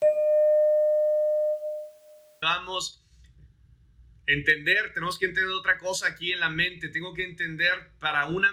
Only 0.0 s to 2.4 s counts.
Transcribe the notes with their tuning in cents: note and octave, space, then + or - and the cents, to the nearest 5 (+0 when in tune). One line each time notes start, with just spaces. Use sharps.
D#5 -45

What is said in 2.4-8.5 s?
vamos. Entender, tenemos que entender otra cosa aquí en la mente. Tengo que entender, para una